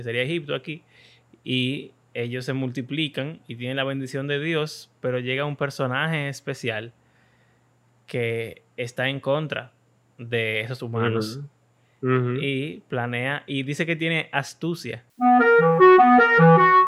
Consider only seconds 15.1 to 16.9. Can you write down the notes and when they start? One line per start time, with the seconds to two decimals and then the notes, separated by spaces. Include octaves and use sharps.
15.21 B3
15.40 A#4
15.60 E3
15.80 F#4
15.99 B3
16.19 A#4
16.39 E3
16.58 F#4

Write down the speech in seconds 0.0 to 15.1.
sería Egipto aquí, y ellos se multiplican y tienen la bendición de Dios, pero llega un personaje especial que está en contra de esos humanos y planea y dice que tiene astucia